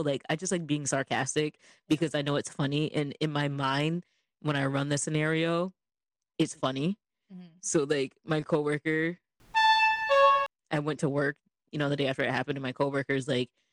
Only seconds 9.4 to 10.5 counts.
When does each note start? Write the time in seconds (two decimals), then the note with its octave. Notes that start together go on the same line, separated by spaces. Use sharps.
9.53 A5
10.10 C#5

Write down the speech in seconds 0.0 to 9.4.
Like, I just like being sarcastic because I know it's funny. And in my mind, when I run the scenario, it's funny. Mhm. So, like, my coworker,